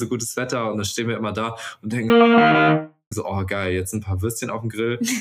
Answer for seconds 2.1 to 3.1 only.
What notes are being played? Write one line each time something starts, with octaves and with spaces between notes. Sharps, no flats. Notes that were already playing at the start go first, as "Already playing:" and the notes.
Already playing: A#3
F5
D#3 F5
F5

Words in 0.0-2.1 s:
so gutes Wetter und dann stehen wir immer da und denken